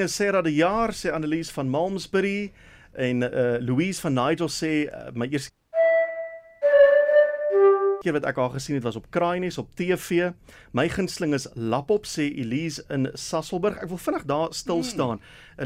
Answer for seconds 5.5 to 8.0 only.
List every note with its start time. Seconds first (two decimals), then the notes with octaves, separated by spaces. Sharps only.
5.74 E5
6.62 D5
6.72 C#5
6.82 D5
7.06 D5
7.50 G4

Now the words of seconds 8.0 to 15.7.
keer wat ek haar gesien het was op Kraaines op TV. My gunsteling is Lapop sê Elise in Sasselburg. Ek wil vinnig daar stil staan. 'n